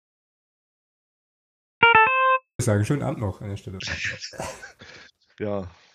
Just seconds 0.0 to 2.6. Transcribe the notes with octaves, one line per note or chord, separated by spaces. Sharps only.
A#4
A4
C5